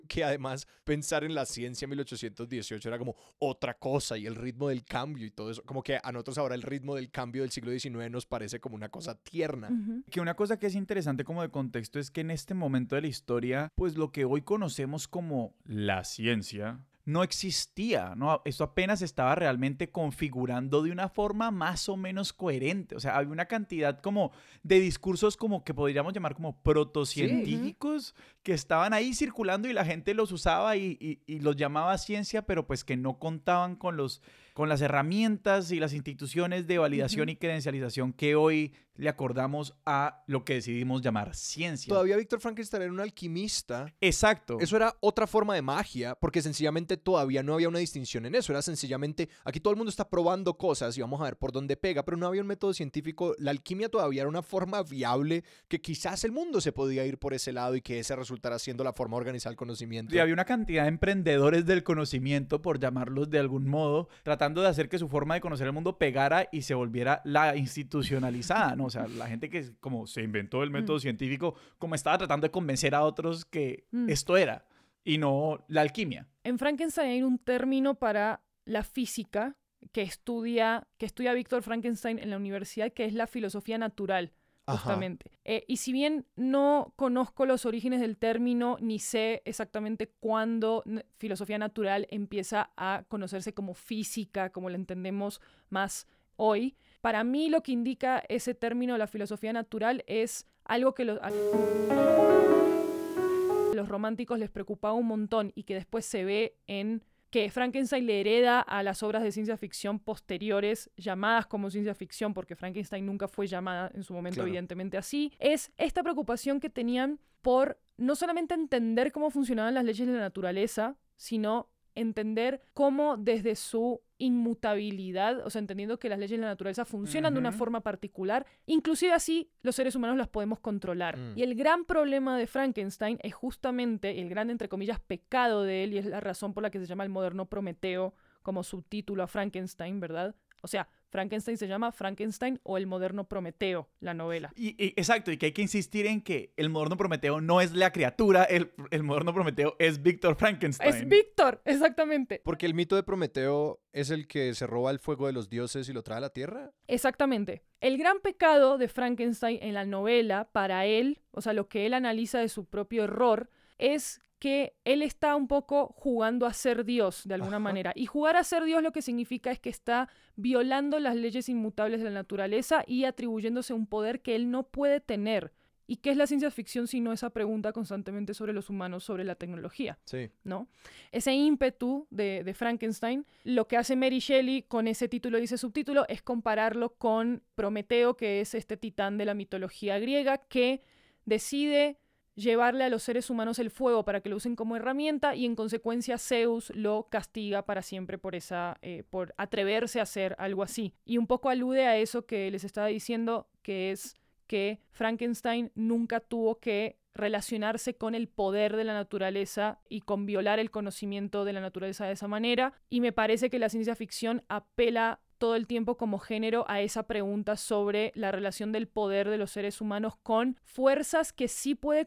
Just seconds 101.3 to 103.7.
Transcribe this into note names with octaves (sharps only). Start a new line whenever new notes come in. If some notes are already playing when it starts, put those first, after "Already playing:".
Already playing: G#3
A3
C#4
D#4
E4
G#4
F#4
F#4
E4
F#4
G#4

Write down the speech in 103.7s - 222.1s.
los románticos les preocupaba un montón y que después se ve en que Frankenstein le hereda a las obras de ciencia ficción posteriores, llamadas como ciencia ficción, porque Frankenstein nunca fue llamada en su momento Claro. evidentemente así, es esta preocupación que tenían por no solamente entender cómo funcionaban las leyes de la naturaleza, sino entender cómo desde su inmutabilidad, o sea, entendiendo que las leyes de la naturaleza funcionan de una forma particular, inclusive así los seres humanos las podemos controlar. Mm. Y el gran problema de Frankenstein es justamente el gran, entre comillas, pecado de él, y es la razón por la que se llama el moderno Prometeo como subtítulo a Frankenstein, ¿verdad? O sea, Frankenstein se llama Frankenstein o el moderno Prometeo, la novela. Y, exacto, y que hay que insistir en que el moderno Prometeo no es la criatura, el, el moderno Prometeo es Víctor Frankenstein. Es Víctor, exactamente. Porque el mito de Prometeo es el que se roba el fuego de los dioses y lo trae a la tierra. Exactamente. El gran pecado de Frankenstein en la novela, para él, o sea, lo que él analiza de su propio error, es que él está un poco jugando a ser Dios de alguna manera. Y jugar a ser Dios lo que significa es que está violando las leyes inmutables de la naturaleza y atribuyéndose un poder que él no puede tener. ¿Y qué es la ciencia ficción sino esa pregunta constantemente sobre los humanos, sobre la tecnología? Sí. ¿No? Ese ímpetu de, de, Frankenstein, lo que hace Mary Shelley con ese título y ese subtítulo es compararlo con Prometeo, que es este titán de la mitología griega, que decide llevarle a los seres humanos el fuego para que lo usen como herramienta y en consecuencia Zeus lo castiga para siempre por esa eh, por atreverse a hacer algo así. Y un poco alude a eso que les estaba diciendo que es que Frankenstein nunca tuvo que relacionarse con el poder de la naturaleza y con violar el conocimiento de la naturaleza de esa manera. Y me parece que la ciencia ficción apela todo el tiempo como género a esa pregunta sobre la relación del poder de los seres humanos con fuerzas que sí puede